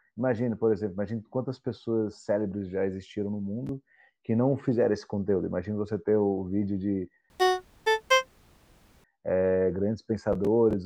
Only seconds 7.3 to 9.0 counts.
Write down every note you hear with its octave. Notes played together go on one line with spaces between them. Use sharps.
F#4
A4
C5